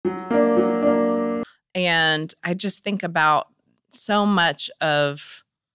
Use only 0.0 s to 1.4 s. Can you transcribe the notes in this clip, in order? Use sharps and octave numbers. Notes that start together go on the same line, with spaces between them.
F#3
A#3 D4
F#3
A#3 D4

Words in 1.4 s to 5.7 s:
And I just think about so much of